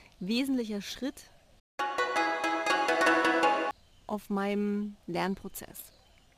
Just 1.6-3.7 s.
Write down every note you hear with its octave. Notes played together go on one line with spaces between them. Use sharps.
C#4 F#4
F#4 B4
E4 G#4
E4 G#4
G#4
C#4 F#4
B3 E4
F#4
B3 E4
B3 E4
G#3 C#4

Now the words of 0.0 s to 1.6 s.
wesentlicher Schritt